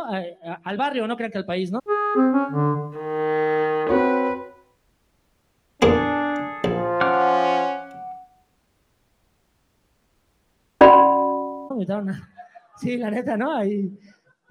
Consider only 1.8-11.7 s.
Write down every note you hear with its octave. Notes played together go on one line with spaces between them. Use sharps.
G#4
C4
C#4
D3
D#3
C4 F#4 B4 C#5
E2 A#2 A#3 D4 G#4 A4
A#1 F3
C#4 F#5 D6 F6
C#4 F#4 D5 F#5 B5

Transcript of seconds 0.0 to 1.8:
A- a- al barrio, no crean que al país, ¿no?